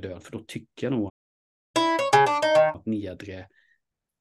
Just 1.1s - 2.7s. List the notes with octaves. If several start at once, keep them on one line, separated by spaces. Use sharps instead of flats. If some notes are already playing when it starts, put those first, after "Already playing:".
E4
C#5
C#3
D4
D#4
D#3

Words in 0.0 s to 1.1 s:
död, för då tycker jag nog